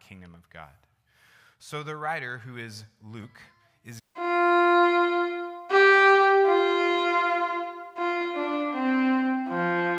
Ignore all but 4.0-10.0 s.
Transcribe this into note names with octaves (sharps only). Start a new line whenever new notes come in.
F4
G4
F4
F4
D4
C4
F3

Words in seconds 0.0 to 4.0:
kingdom of God. So the writer, who is Luke, is